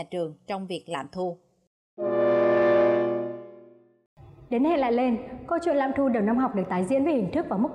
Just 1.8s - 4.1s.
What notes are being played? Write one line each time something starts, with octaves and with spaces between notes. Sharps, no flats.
B2 G#3 F4 D5